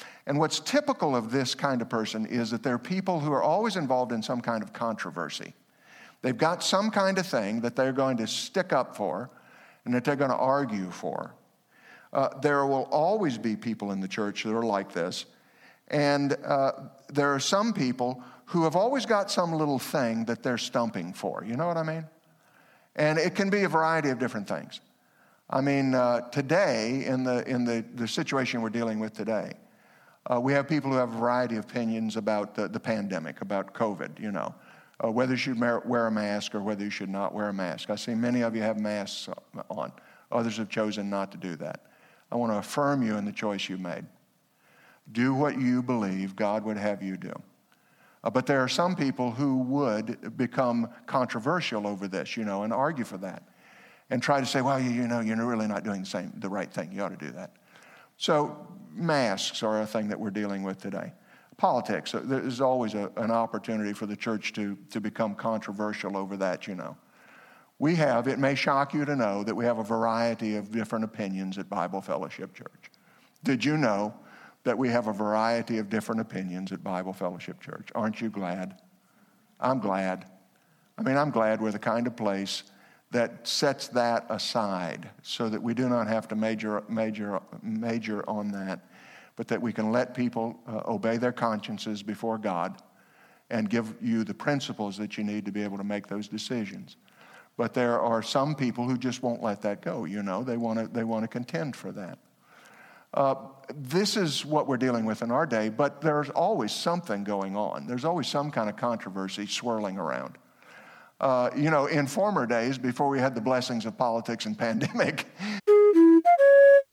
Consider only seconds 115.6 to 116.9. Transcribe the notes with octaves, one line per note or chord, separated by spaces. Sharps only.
G#4
E4
F5
C#5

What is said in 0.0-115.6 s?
And what's typical of this kind of person is that they're people who are always involved in some kind of controversy. They've got some kind of thing that they're going to stick up for and that they're going to argue for. Uh, there will always be people in the church that are like this. And uh, there are some people who have always got some little thing that they're stumping for. You know what I mean? And it can be a variety of different things. I mean, uh, today, in, the, in the, the situation we're dealing with today, uh, we have people who have a variety of opinions about the, the pandemic, about COVID, you know, uh, whether you should wear a mask or whether you should not wear a mask. I see many of you have masks on, others have chosen not to do that. I want to affirm you in the choice you made. Do what you believe God would have you do. Uh, but there are some people who would become controversial over this, you know, and argue for that and try to say, well, you, you know, you're really not doing the, same, the right thing. You ought to do that. So, masks are a thing that we're dealing with today. Politics, uh, there's always a, an opportunity for the church to, to become controversial over that, you know. We have, it may shock you to know, that we have a variety of different opinions at Bible Fellowship Church. Did you know that we have a variety of different opinions at Bible Fellowship Church. Aren't you glad? I'm glad. I mean, I'm glad we're the kind of place that sets that aside so that we do not have to major, major, major on that, but that we can let people uh, obey their consciences before God and give you the principles that you need to be able to make those decisions. But there are some people who just won't let that go, you know, they want to they want to contend for that. Uh, this is what we're dealing with in our day, but there's always something going on. There's always some kind of controversy swirling around. Uh, you know, in former days, before we had the blessings of politics and pandemic,